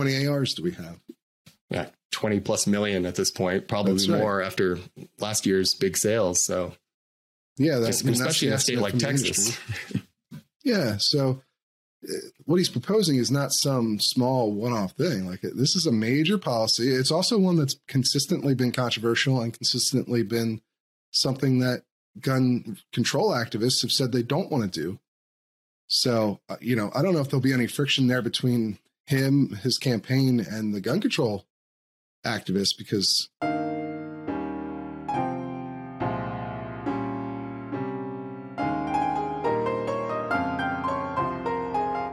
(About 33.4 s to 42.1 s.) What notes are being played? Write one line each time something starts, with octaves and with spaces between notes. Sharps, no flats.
G2 D#3 A#3 D#4 F5
D#2 D#3 G3 C#4
G#5
C3 F3 C4 G5
C2 A#2 F3 G#3
A#2 G3 C#4
C3 G3 C#4
D#2 D#3 G#3 C#4 F5
G5
G#5
G5
G#4 G#5
A#2 G3 A#3 D#4 A#4 A#5
C5 C6
C#5 C#6
D#5 D#6
F2 C#3 G#3 C4 F5 F6
G5 G6
C6
C#5 C#6
C2 C3 F3 C5 C6
A#4 A#5
G#4 G#5
F5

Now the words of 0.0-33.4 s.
many ARs do we have? Yeah. 20 plus million at this point, probably right. more after last year's big sales. So, Yeah, that's, especially in a state like Texas. Yeah, so uh, what he's proposing is not some small one-off thing. Like this is a major policy. It's also one that's consistently been controversial and consistently been something that gun control activists have said they don't want to do. So, uh, you know, I don't know if there'll be any friction there between him, his campaign, and the gun control activists because